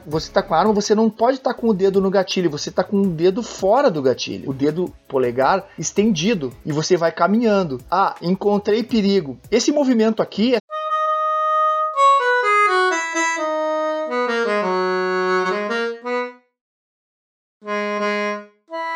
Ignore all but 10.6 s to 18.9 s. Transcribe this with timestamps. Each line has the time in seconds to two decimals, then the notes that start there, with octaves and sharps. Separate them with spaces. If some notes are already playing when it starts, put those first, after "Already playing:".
10.71 D#5
10.89 D#5
11.07 D#5
11.96 C#5
12.19 B4
12.43 G#4
12.67 F#4
12.91 E4
13.14 E4
13.38 D#4
14.09 B3
14.27 A#3
14.45 G#3
14.62 F#3
15.44 F#3
15.51 G#3
15.69 A#3
16.04 B3
17.64 G#3
18.00 G#3
18.71 E4